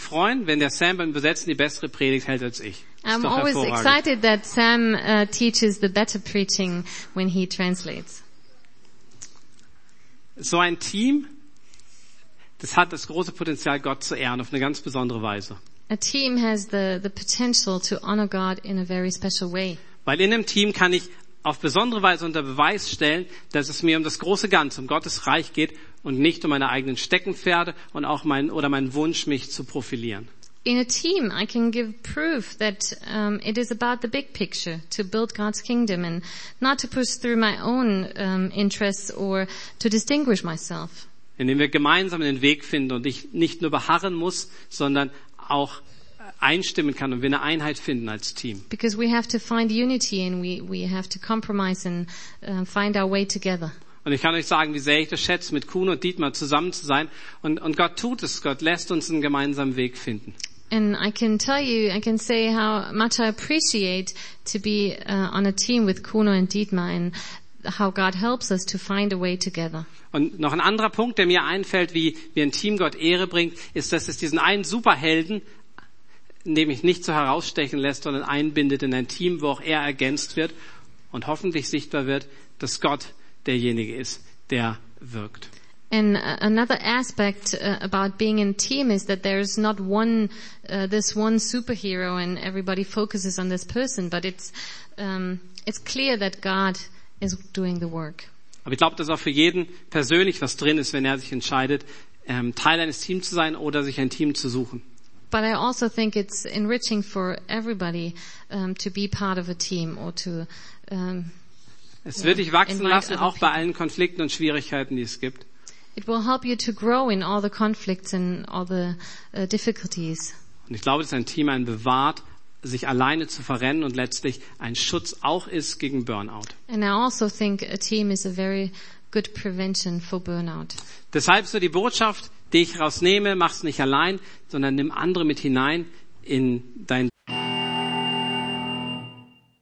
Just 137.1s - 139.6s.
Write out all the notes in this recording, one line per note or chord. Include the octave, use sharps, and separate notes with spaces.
B2 E3 G4 F#5 A5 F7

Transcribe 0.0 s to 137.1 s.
freuen, wenn der Sam beim Übersetzen die bessere Predigt hält als ich. Ist I'm always excited that Sam uh, teaches the better preaching when he translates. So ein Team, das hat das große Potenzial, Gott zu ehren auf eine ganz besondere Weise. A team has the, the potential to honor God in a very special way. Weil in einem Team kann ich auf besondere Weise unter Beweis stellen, dass es mir um das große Ganze, um Gottes Reich geht und nicht um meine eigenen Steckenpferde und auch mein, oder meinen Wunsch, mich zu profilieren. In a team, I can give proof that um, it is about the big picture, to build God's kingdom and not to push through my own um, interests or to distinguish myself. Indem wir gemeinsam den Weg finden und ich nicht nur beharren muss, sondern auch äh, einstimmen kann und wir eine Einheit finden als Team. Because we have to find unity and we, we have to compromise and uh, find our way together. Und ich kann euch sagen, wie sehr ich das schätze, mit Kuhn und Dietmar zusammen zu sein. Und, und Gott tut es. Gott lässt uns einen gemeinsamen Weg finden. And I can tell you, I can say how much I appreciate to be uh, on a team with Kuno and Dietmar and how God helps us to find a way together. Und noch ein anderer Punkt, der mir einfällt, wie, wie ein Team Gott Ehre bringt, ist, dass es diesen einen Superhelden, nämlich nicht so herausstechen lässt, sondern einbindet in ein Team, wo auch er ergänzt wird und hoffentlich sichtbar wird, dass Gott derjenige ist, der wirkt. And uh, another aspect uh, about being in a team is that there's not one, uh, this one superhero and everybody focuses on this person, but it's, um, it's clear that God is doing the work. Aber ich glaube, dass auch für jeden persönlich was drin ist, wenn er sich entscheidet, ähm, Teil eines Teams zu sein oder sich ein Team zu suchen. But I also think it's enriching for everybody um, to be part of a team or to um, Es wird dich wachsen lassen, auch bei allen Konflikten und Schwierigkeiten, die es gibt. It will help you to grow in all the conflicts and all the uh, difficulties. Und ich glaube, dass ein Team einen bewahrt, sich alleine zu verrennen und letztlich ein Schutz auch ist gegen Burnout. And I also think a team is a very good prevention for burnout. Deshalb so die Botschaft, die ich rausnehme, mach's nicht allein, sondern nimm andere mit hinein in deinen